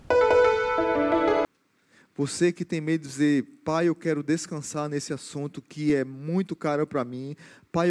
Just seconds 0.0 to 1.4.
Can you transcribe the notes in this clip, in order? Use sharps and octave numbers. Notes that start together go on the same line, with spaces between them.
B4
A4
B4
A4
E4
D4
E4
G#4